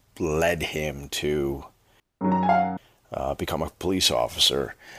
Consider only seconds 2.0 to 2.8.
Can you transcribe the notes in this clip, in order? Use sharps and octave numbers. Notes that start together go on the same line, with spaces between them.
F#2 D#3 F#3
A#5
G#5
F5
F#5